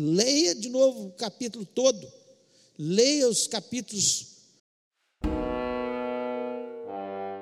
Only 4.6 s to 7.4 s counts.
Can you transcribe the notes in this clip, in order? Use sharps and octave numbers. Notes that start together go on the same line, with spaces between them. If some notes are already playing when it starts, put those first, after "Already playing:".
B2 D#4 A#4
G2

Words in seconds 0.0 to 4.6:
Leia de novo o capítulo todo. Leia os capítulos